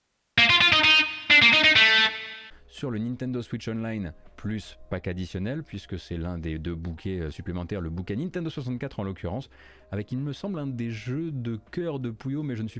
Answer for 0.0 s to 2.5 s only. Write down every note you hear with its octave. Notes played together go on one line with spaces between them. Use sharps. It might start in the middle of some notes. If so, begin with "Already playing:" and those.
A#3
F4
F4
D#4
D#4
D4
A#3
D#4
D#4
A3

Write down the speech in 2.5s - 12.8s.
sur le Nintendo Switch Online plus pack additionnel, puisque c'est l'un des deux bouquets euh, supplémentaires, le bouquet Nintendo 64 en l'occurrence, avec il me semble un des jeux de cœur de Puyo, mais je ne suis